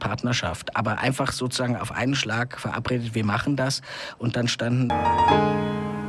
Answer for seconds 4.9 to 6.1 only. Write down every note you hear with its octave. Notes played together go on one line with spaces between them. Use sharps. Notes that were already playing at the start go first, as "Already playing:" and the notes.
Already playing: F1 F2 D#3 A#3 D5 G#5
A#5
A#5
D3 G#3 G#5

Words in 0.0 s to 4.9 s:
Partnerschaft. Aber einfach sozusagen auf einen Schlag verabredet, wir machen das. Und dann standen